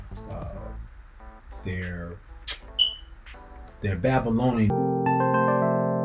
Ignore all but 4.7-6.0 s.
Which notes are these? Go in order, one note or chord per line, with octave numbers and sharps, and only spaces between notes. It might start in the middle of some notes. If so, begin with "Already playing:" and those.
Already playing: C3 F3 A3 G4 A4 A#4 G5
C4
C3 A5
C5
A3 C5
D5
F3 E5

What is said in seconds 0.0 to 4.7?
uh, their Babylonian